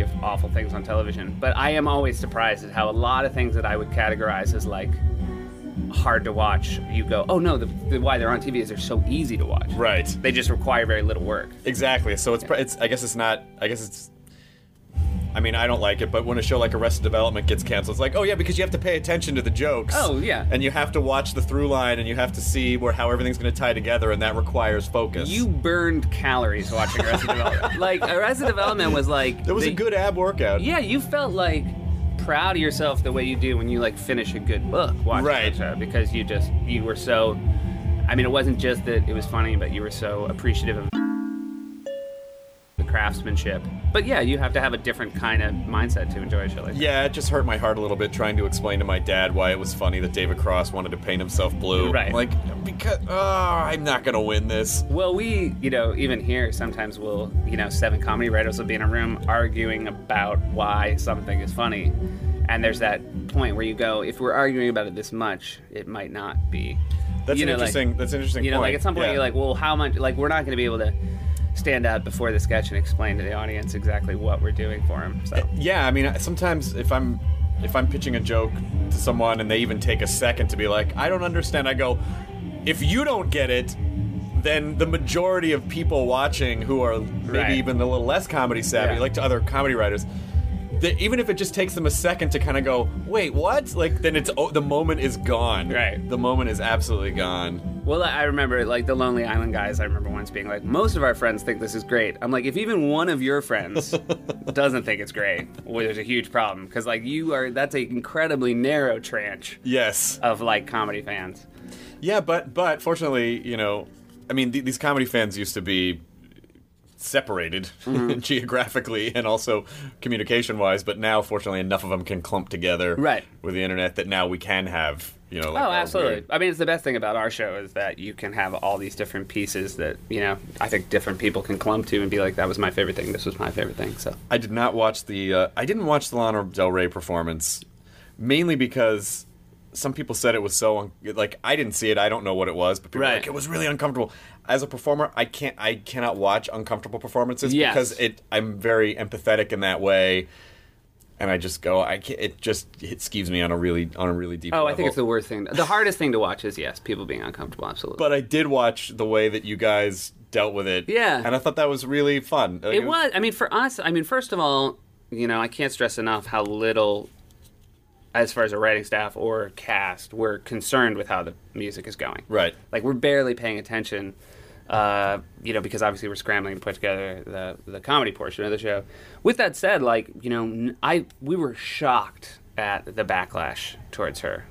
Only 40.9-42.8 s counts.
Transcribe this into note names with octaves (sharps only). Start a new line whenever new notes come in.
A3 C#4 D#4
C#5